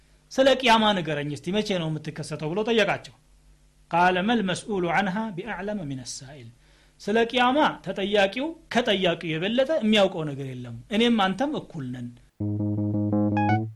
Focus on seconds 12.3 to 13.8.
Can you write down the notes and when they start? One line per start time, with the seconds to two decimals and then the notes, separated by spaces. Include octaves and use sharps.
12.40 G#2
12.59 G#2
12.77 G#2
12.94 G#2
13.12 G#2
13.31 G#2
13.37 G#5
13.49 A2 F#5